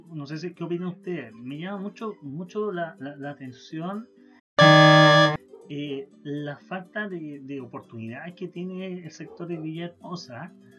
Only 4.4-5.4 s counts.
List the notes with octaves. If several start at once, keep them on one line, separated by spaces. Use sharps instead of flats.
D#3 D5 G#6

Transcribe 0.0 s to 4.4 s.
no sé qué opina usted, me llama mucho, mucho la, la, atención